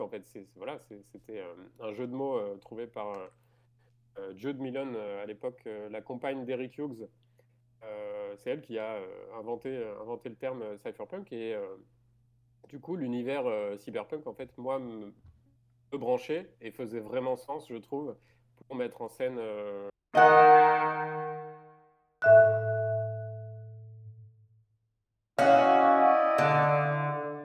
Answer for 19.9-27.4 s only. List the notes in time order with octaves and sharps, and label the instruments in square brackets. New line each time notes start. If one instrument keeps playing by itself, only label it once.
[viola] D#3 [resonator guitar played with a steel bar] D#5 F#5
[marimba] A2 E5 F#6
[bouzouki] C#4 F#4 [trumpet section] E4 D5 D#5 [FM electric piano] F5
[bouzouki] D3